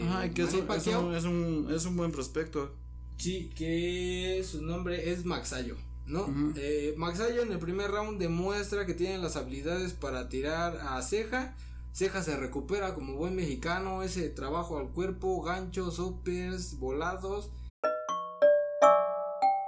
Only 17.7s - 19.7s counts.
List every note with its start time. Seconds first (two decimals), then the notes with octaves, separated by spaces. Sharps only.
17.84 B4 D#5
18.09 C#6
18.42 D5
18.82 D5 E5 G#5 C#6 D6 E6
19.42 G5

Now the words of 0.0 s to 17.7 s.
Ajá, que es un, es, un, es, un, es un buen prospecto. Sí, que su nombre es Maxayo, ¿no? Eh, Maxayo en el primer round demuestra que tiene las habilidades para tirar a Ceja. Ceja se recupera como buen mexicano, ese trabajo al cuerpo, ganchos, uppers, volados